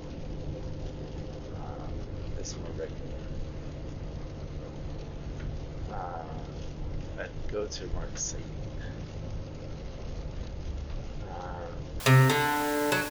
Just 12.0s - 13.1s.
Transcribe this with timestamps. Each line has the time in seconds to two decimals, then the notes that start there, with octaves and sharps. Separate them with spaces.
12.06 C3
12.30 D3
12.92 F#3